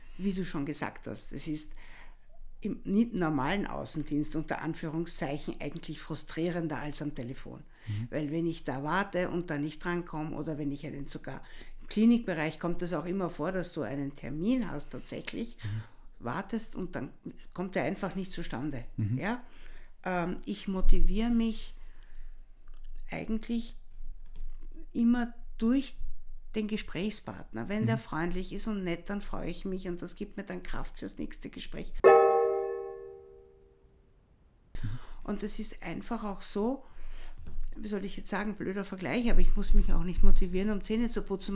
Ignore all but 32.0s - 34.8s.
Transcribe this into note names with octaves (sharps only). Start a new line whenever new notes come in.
G4 A#4 D#5 G5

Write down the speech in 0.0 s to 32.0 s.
Wie du schon gesagt hast, es ist im normalen Außendienst unter Anführungszeichen eigentlich frustrierender als am Telefon. Mhm. Weil wenn ich da warte und da nicht drankomme oder wenn ich einen sogar im Klinikbereich kommt es auch immer vor, dass du einen Termin hast tatsächlich, mhm. wartest und dann kommt er einfach nicht zustande. Mhm. Ja? Ähm, ich motiviere mich eigentlich immer durch den Gesprächspartner. Wenn mhm. der freundlich ist und nett, dann freue ich mich und das gibt mir dann Kraft fürs nächste Gespräch.